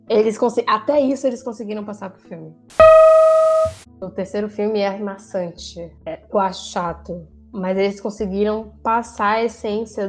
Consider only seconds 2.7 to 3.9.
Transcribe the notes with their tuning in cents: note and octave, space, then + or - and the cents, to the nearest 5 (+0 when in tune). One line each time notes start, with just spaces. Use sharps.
D#5 +45 D#6 +10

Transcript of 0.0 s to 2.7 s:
Eles até isso eles conseguiram passar pro filme.